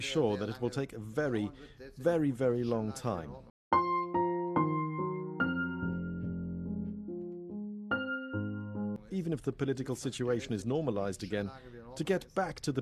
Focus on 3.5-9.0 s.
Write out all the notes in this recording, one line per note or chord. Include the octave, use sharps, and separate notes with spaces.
F3 C6
F3 A#5
D#3 C6
F#3
F2 F6
F1
F1
G#3
F3
G#3
C4 F6
G#2
G#3